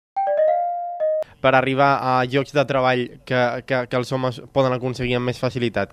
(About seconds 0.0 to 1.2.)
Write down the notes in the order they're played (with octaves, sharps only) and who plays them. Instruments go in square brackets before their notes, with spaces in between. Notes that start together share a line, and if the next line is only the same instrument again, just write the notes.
[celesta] G5
D5
D#5
F5
D#5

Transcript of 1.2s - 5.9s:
per arribar a llocs de treball que, que, que els homes poden aconseguir amb més facilitat?